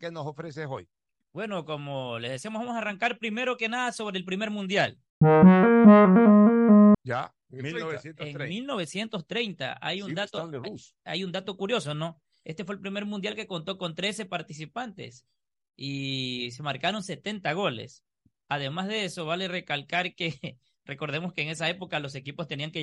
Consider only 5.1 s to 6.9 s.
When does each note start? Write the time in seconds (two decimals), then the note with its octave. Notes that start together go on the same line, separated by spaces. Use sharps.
5.21 D#3
5.42 F#3
5.63 A#3
5.84 G#3
6.05 F#3
6.16 A#3
6.26 G#3
6.47 A#3
6.69 G#3